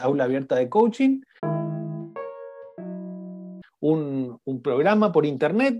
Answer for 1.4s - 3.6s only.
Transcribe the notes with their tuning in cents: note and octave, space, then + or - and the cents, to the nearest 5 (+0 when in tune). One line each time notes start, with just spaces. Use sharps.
D#3 +0 G#3 +30 E4 +25
A#4 +5 C#5 -10 A#5 +0
F#3 -5 E4 +0 D#5 -35